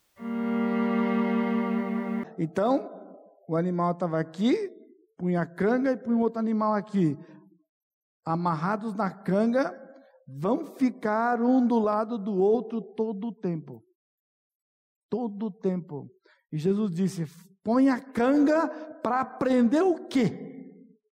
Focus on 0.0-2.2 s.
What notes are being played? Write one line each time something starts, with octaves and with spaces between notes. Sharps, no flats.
G3 A#3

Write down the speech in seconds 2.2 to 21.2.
Então, o animal estava aqui, punha a canga e punha outro animal aqui. Amarrados na canga, vão ficar um do lado do outro todo o tempo. Todo o tempo. E Jesus disse: põe a canga para aprender o quê?